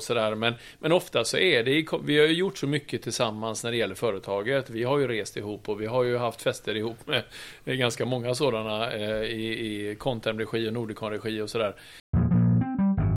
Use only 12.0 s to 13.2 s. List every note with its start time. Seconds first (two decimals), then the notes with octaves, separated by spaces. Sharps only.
12.13 E2 A#2 F3 G#3
12.31 G2 A#2 F3
12.61 C4
12.79 G3
12.97 G#1 F#2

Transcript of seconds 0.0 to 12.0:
Sådär. Men, men ofta så är det... Vi har ju gjort så mycket tillsammans när det gäller företaget. Vi har ju rest ihop och vi har ju haft fester ihop med ganska många sådana eh, i, i Contem-regi och Nordicon-regi och sådär.